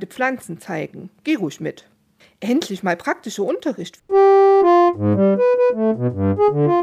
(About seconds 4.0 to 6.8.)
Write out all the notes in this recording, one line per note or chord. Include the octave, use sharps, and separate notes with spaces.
G4
F4
G#2
G3
B4
B4
A3
B2
G2
G#4
D3
F4